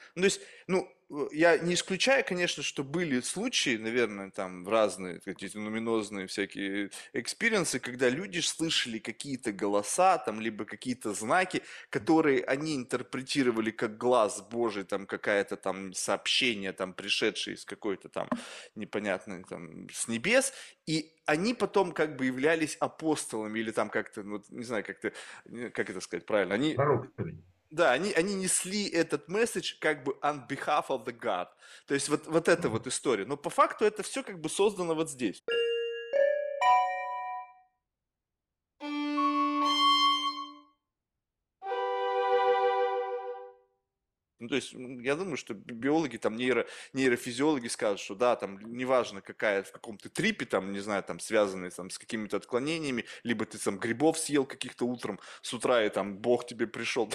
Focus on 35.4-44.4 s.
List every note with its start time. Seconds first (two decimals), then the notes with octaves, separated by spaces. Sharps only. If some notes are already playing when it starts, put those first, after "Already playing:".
35.48 A#4 G#6 F7
36.13 C#5 D5
36.61 F#5 B5 A#6 D7
38.81 D4
39.17 C#6
39.63 C6
41.63 G4 B4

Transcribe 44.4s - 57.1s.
Ну, то есть я думаю, что биологи, там, нейро, нейрофизиологи скажут, что да, там, неважно, какая, в каком ты трипе, там, не знаю, там, связанный там, с какими-то отклонениями, либо ты там грибов съел каких-то утром, с утра, и там Бог тебе пришел.